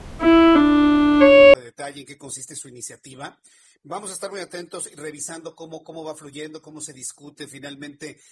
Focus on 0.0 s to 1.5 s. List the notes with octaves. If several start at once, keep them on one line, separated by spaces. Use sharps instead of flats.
E4
D4
C#5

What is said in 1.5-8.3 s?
de detalle en qué consiste su iniciativa. Vamos a estar muy atentos y revisando cómo, cómo va fluyendo, cómo se discute finalmente